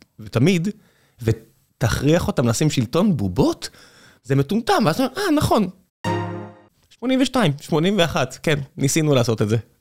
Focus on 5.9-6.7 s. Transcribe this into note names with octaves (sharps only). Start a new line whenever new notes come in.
G#2 F3 A#5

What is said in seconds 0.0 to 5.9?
ותמיד, ותכריח אותם לשים שלטון בובות, זה מטומטם, ואז אתה אומר, אה, נכון,